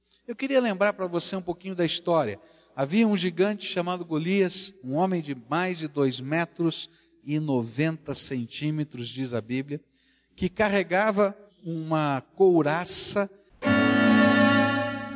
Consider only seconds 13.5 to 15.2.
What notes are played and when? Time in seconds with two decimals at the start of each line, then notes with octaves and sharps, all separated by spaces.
13.63 A2 B3 C#4 D5